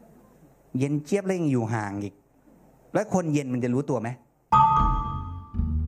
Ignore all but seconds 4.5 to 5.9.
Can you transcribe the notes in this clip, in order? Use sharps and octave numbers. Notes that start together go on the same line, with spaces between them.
C#3 E3 A5 D6 D#6
E1 D#4 D6
F2
D#2 D#3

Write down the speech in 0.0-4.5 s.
เย็นเจี๊ยบแล้วยังอยู่ห่างอีกแล้วคนเย็นมันจะรู้ตัวไหม